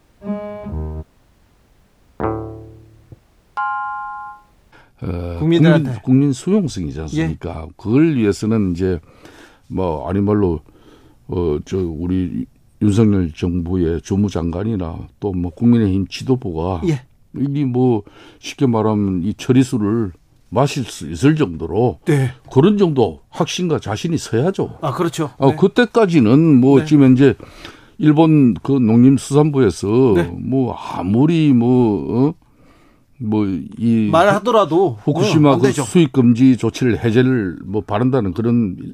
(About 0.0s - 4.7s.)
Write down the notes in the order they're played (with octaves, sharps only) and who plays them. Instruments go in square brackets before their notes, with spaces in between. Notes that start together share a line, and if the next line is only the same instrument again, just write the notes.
[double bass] G#3
D#2
[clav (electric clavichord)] D2 A2
[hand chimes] G#5 C6 F6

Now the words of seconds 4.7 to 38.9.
어, 국민, 국민 수용성이지 않습니까? 예. 그걸 위해서는 이제 뭐 아니 말로 어 저 우리 윤석열 정부의 조무장관이나 또 뭐 국민의힘 지도부가 예. 이미 뭐 쉽게 말하면 이 처리수를 마실 수 있을 정도로 네. 그런 정도 확신과 자신이 서야죠. 아 그렇죠. 아, 네. 그때까지는 뭐 네. 지금 현재 일본 그 농림수산부에서 네. 뭐 아무리 뭐 어? 뭐이 말하더라도 후쿠시마 어, 그 수입 금지 조치를 해제를 뭐 바란다는 그런